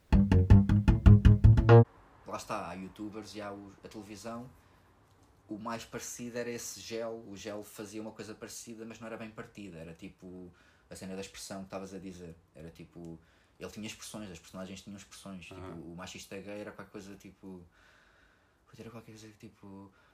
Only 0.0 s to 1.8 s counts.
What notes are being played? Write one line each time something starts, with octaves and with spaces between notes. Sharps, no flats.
G2
F#2
G2
G#2
A2
G#2
G#2
A2
A2
A#2